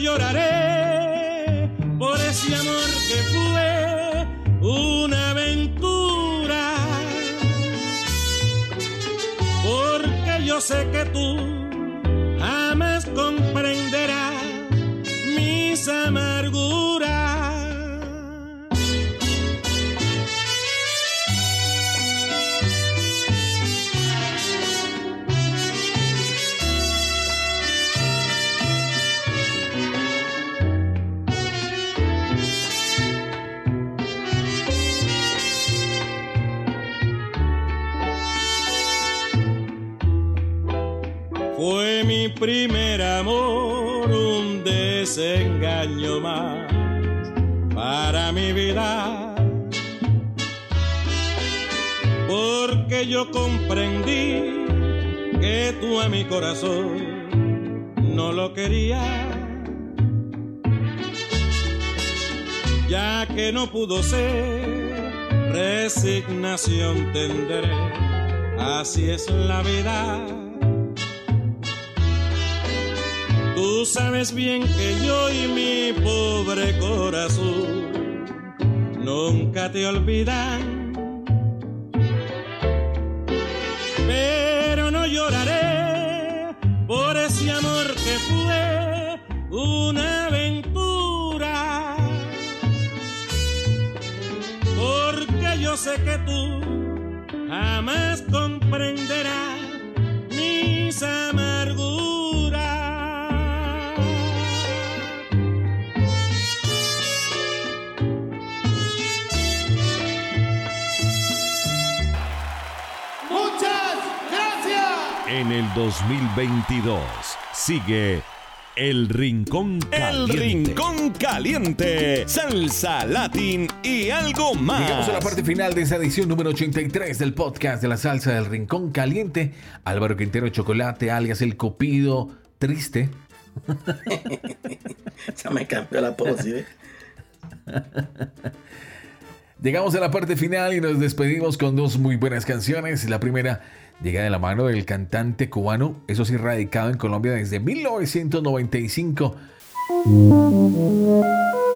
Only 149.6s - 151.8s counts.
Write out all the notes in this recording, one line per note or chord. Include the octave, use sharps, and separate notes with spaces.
B5
F4
G#2
D4
G3
E3
G#3
G#3
F5
F5
B4